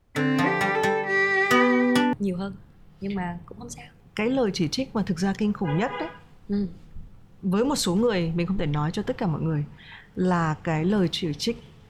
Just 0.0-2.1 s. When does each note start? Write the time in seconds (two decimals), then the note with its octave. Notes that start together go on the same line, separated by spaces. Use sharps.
0.16 D3 C4
0.38 F3
0.46 G4
0.61 G3
0.76 A4
0.83 G3
1.06 G4
1.51 B3
1.95 D4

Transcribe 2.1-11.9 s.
nhiều hơn. Nhưng mà cũng không sao. Cái lời chỉ trích mà thực ra kinh khủng nhất đấy ừ. với một số người mình không thể nói cho tất cả mọi người là cái lời chỉ trích